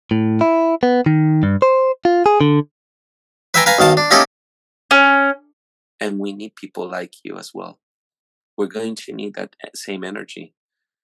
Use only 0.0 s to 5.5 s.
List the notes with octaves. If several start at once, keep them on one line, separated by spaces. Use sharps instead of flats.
A2
E4
B3
D#3
G2
C5
F4
G#4
D3
B4 C5 E5 G5 G#5 A#5
B4 F5 G#5 A#5
B1 D#3 F5 A5
D4
A#3 C#4 D#4 E4 G4 A4
C#4